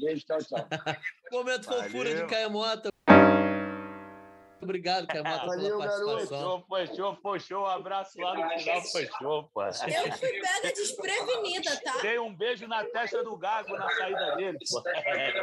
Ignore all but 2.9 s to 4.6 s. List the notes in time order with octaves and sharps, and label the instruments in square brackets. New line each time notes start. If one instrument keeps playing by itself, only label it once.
[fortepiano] G2 C#4 D#4